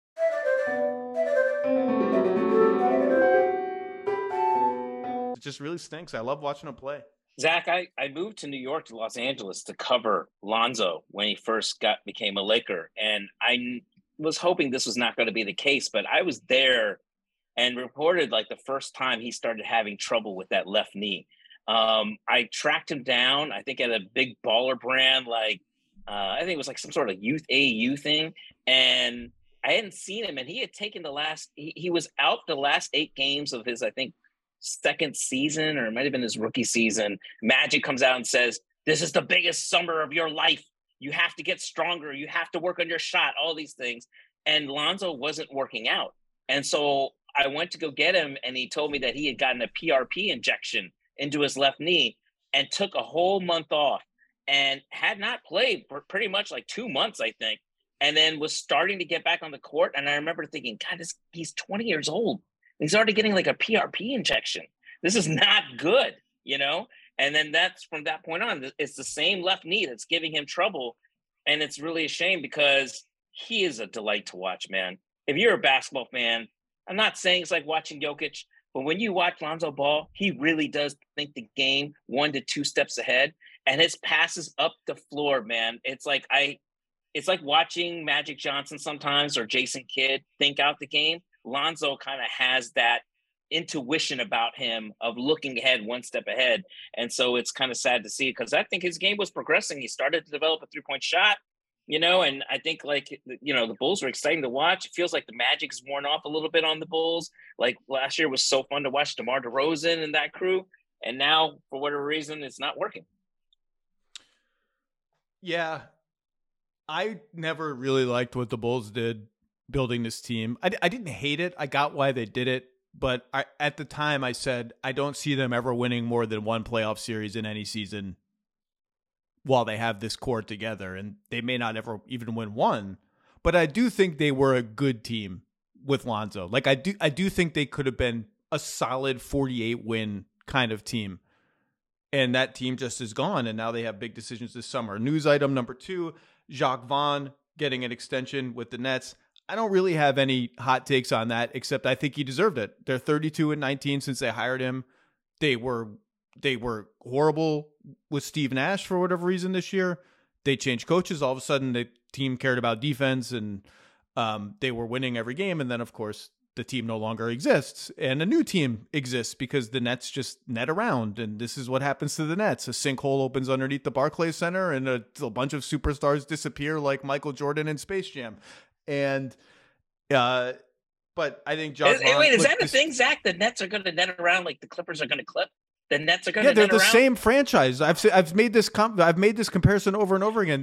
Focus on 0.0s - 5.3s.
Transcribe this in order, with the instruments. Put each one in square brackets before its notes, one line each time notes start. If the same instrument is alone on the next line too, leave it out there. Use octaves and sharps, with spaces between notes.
[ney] E5
D5
C5
D5
[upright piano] B3
[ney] E5
D5
C5
D5
[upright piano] C4
B3
A3
G3
[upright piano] F#3 [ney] E5
[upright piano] F#3 [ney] G4
[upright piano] A3 [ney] F#4
[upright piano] G3 [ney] A4
[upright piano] G3
B3
[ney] F#5
[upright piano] C4
[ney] E5
D5
[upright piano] E4 [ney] C5
[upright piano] F#4
G4
[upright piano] G4 [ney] B5
[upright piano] F#4 [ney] A5
[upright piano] B3
B3